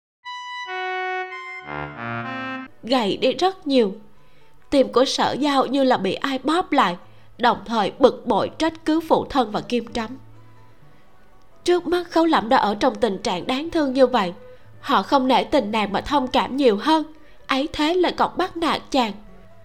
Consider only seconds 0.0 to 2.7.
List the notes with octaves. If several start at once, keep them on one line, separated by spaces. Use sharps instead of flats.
B5
F#4
C6
D2
A#2
C4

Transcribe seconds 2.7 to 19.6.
gầy đi rất nhiều. Tim của sở giao như là bị ai bóp lại, đồng thời bực bội trách cứ phụ thân và kim trắm. Trước mắt khấu lẩm đã ở trong tình trạng đáng thương như vậy, họ không nể tình nàng mà thông cảm nhiều hơn, ấy thế lại còn bắt nạt chàng